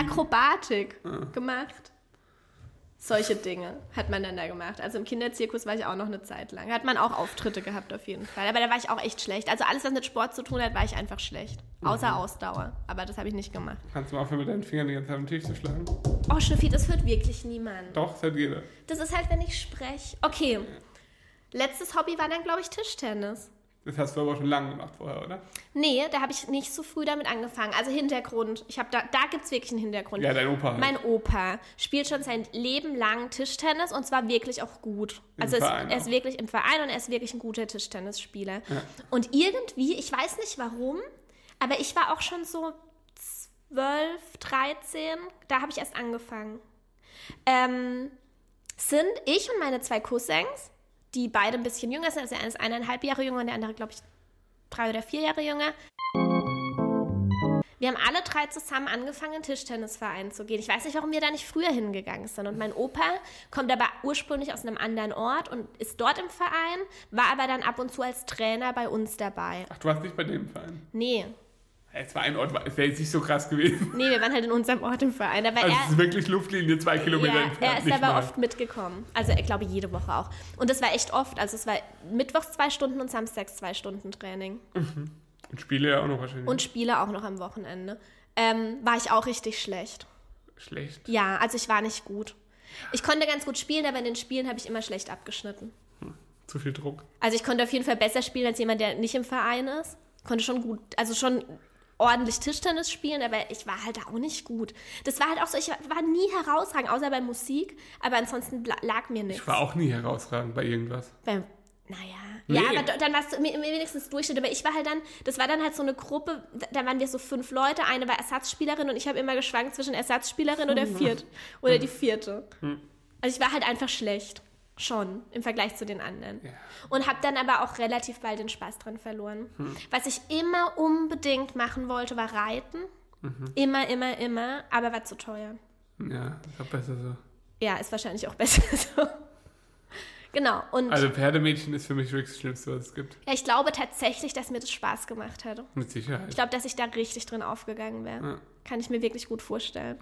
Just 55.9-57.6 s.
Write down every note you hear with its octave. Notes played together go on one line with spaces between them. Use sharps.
C6
F3 G#3 C4 C#6
C#6
C3 C#6
E3 A3 C4
G2
B5
D#3 G#3 C#4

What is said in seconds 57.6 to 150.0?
Wir haben alle drei zusammen angefangen, in Tischtennisverein zu gehen. Ich weiß nicht, warum wir da nicht früher hingegangen sind. Und mein Opa kommt aber ursprünglich aus einem anderen Ort und ist dort im Verein, war aber dann ab und zu als Trainer bei uns dabei. Ach, du warst nicht bei dem Verein. Nee, Es war ein Ort, es wäre jetzt nicht so krass gewesen. nee, wir waren halt in unserem Ort im Verein. Aber Also es er, ist wirklich Luftlinie zwei Kilometer ja, entfernt. er ist aber mal. oft mitgekommen. Also ich glaube jede Woche auch. Und das war echt oft. Also es war mittwochs zwei Stunden und samstags zwei Stunden Training. Und Spiele ja auch noch wahrscheinlich. Und Spiele auch noch am Wochenende. Ähm, war ich auch richtig schlecht. Schlecht. Ja, also ich war nicht gut. Ich konnte ganz gut spielen, aber in den Spielen habe ich immer schlecht abgeschnitten. Zu viel Druck. Also ich konnte auf jeden Fall besser spielen als jemand, der nicht im Verein ist. Konnte schon gut, also schon ordentlich Tischtennis spielen, aber ich war halt auch nicht gut. Das war halt auch so, ich war nie herausragend, außer bei Musik, aber ansonsten lag mir nichts. Ich war auch nie herausragend bei irgendwas. Beim, naja. Nee. Ja, aber da- dann warst du wenigstens Durchschnitt. Aber ich war halt dann, das war dann halt so eine Gruppe, da- da waren wir so fünf Leute, eine war Ersatzspielerin und ich habe immer geschwankt zwischen Ersatzspielerin oder viert oder die vierte. Also ich war halt einfach schlecht. Schon im Vergleich zu den anderen. Ja. Und habe dann aber auch relativ bald den Spaß dran verloren. Was ich immer unbedingt machen wollte, war Reiten. Immer, immer, immer, aber war zu teuer. Ja, ist auch besser so. Ja, ist wahrscheinlich auch besser so. Genau. Und Also Pferdemädchen ist für mich wirklich das Schlimmste, was es gibt. Ja, ich glaube tatsächlich, dass mir das Spaß gemacht hätte. Mit Sicherheit. Ich glaube, dass ich da richtig drin aufgegangen wäre. Ja. Kann ich mir wirklich gut vorstellen.